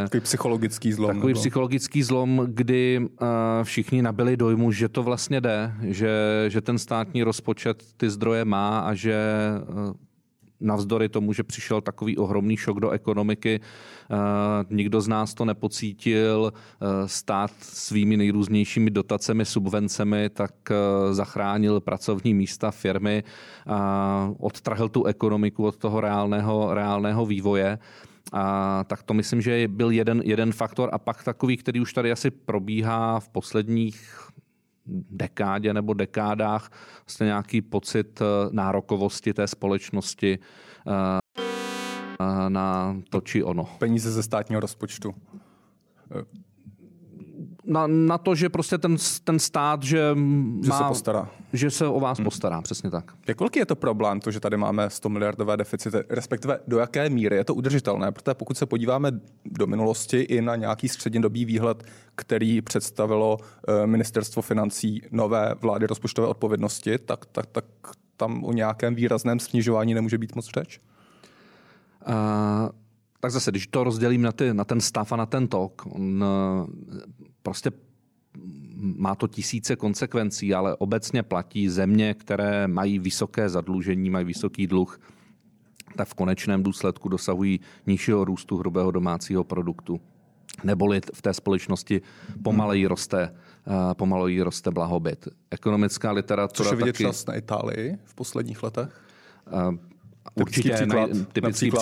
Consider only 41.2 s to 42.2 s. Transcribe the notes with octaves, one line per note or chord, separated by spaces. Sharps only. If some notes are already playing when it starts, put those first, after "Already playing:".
G3 B3 C#4 A#4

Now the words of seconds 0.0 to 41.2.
Takový psychologický zlom. Takový nebo? psychologický zlom, kdy uh, všichni nabili dojmu, že to vlastně jde, že, že ten státní rozpočet ty zdroje má a že uh, navzdory tomu, že přišel takový ohromný šok do ekonomiky, eh, nikdo z nás to nepocítil, eh, stát svými nejrůznějšími dotacemi, subvencemi, tak eh, zachránil pracovní místa firmy, odtrhl tu ekonomiku od toho reálného, reálného vývoje. A tak to myslím, že byl jeden, jeden faktor a pak takový, který už tady asi probíhá v posledních dekádě nebo dekádách vlastně nějaký pocit eh, nárokovosti té společnosti eh,